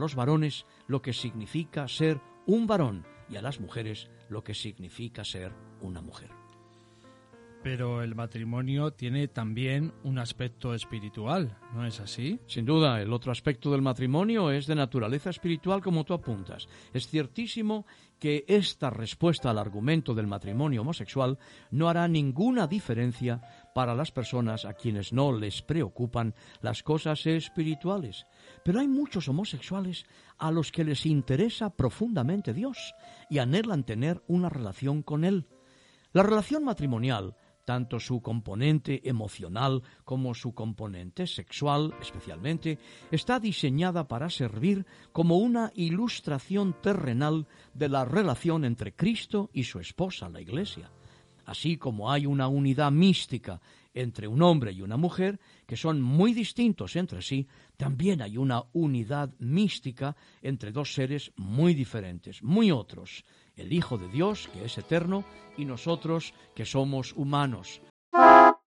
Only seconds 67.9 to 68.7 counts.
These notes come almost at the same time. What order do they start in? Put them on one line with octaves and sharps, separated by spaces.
F4 C4 E4 G#4